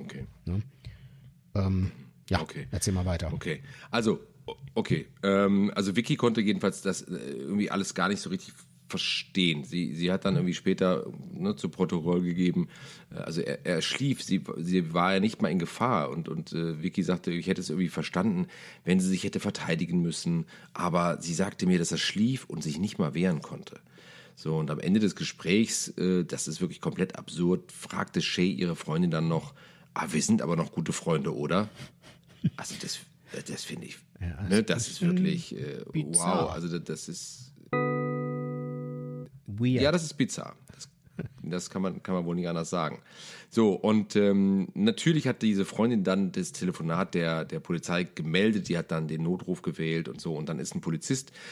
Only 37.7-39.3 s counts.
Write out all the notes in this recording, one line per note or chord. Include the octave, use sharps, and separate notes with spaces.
D3 B3 F#4 B4 D#6 B6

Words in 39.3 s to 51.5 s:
weird. Ja, das ist bizarr. Das, das kann man kann man wohl nicht anders sagen. So und ähm, natürlich hat diese Freundin dann das Telefonat der der Polizei gemeldet. Die hat dann den Notruf gewählt und so und dann ist ein Polizist